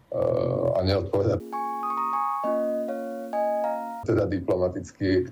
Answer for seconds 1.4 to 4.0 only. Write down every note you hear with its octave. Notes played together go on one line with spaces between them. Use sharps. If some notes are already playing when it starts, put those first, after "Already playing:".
Already playing: A#3 C#4 F4 G#4
G#5 C#6
D#6
C#6
A#5 D#6
G#5 C#6
A#3 C#4 F4 D#5
C#5 F5
D#5 G#5
F5 A#5